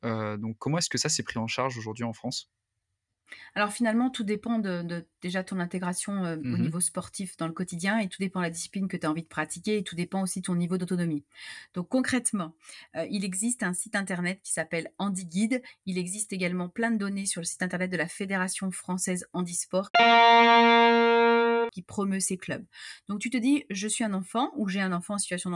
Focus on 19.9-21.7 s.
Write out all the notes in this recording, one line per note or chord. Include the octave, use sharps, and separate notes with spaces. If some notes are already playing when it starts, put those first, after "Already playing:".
A#4 F5